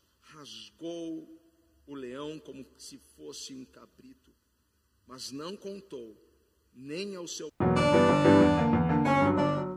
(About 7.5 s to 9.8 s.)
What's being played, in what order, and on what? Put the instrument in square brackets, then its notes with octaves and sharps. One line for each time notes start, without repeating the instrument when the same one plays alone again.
[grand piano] E2 B2 F#3 A#3
[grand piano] G1 [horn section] D4
[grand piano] G2 E3 G3 B3
G1
G2 E3 G3 B3
E2
D3 A#3
E2
D3 A#3
[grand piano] G1 [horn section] C#4
[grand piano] G2 F#3
[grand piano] G1 [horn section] D4
[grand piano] F#3